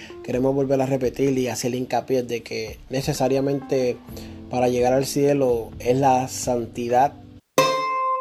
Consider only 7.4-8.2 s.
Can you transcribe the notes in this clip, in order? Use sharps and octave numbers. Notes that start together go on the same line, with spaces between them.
C5